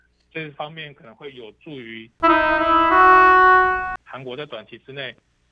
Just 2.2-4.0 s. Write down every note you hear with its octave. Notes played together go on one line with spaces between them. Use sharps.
E4
D#4
E4
F#4